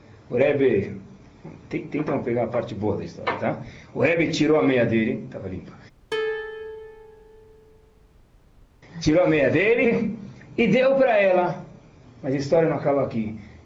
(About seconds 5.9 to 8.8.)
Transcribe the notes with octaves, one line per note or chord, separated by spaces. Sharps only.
G#4 A4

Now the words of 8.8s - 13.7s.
tirou a meia dele e deu para ela. Mas a história não acaba aqui.